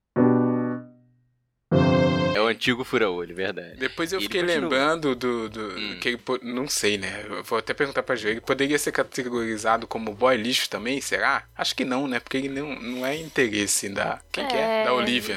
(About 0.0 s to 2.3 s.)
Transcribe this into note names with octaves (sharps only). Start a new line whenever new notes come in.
B2 B3 D4 G4
G1 F2 C3 C5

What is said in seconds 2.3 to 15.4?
É o antigo fura-olho, verdade. Depois eu E fiquei lembrando do. do que ele. Não sei, né? Vou até perguntar pra Ju. Ele poderia ser categorizado como boy lixo também? Será? Acho que não, né? Porque ele não, não é interesse da. Quem que é? Da Olivia,